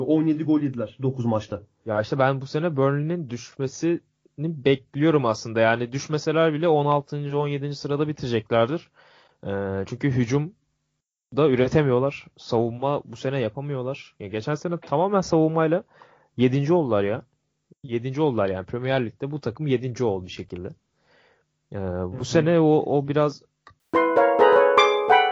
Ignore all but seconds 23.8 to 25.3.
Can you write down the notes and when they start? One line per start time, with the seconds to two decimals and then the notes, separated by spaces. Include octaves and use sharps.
23.94 E4 B4 C6
24.16 A#4 C#5 F5
24.39 G#4 A4 B4 C5 A#5 B5
24.52 B4 C#5
24.77 G#4 C6 D6
25.08 A4 F#5 G5 B5